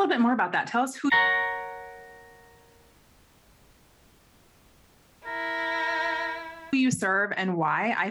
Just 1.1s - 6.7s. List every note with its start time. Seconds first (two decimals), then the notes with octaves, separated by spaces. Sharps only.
1.12 A#4 C#5 F#5 A#5
5.26 E4 A#4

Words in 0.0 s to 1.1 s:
little bit more about that. Tell us who